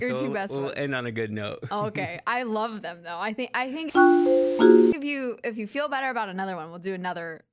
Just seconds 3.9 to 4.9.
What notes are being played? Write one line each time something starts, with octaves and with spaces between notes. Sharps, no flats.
D4 F4 G5 C#6 F#6
C5
A#3 D#4 F4 F#4 G#4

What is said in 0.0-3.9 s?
Your so two we'll- best we'll ones. end on a good note. okay i love them though i think i think